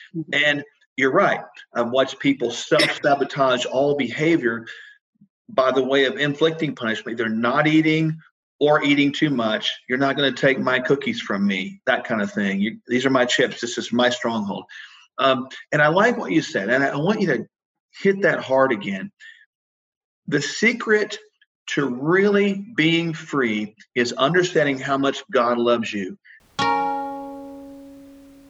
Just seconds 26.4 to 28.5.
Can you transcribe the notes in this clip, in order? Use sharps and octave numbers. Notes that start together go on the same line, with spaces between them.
C#4 A#4